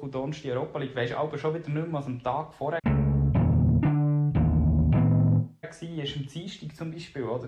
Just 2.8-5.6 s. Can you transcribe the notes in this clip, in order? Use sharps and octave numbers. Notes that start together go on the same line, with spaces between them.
C#2 G#3 A3
F#1 E2 A#2 D#3
D3 D4
A1 D#2 D3
A2 D#3 B3 C4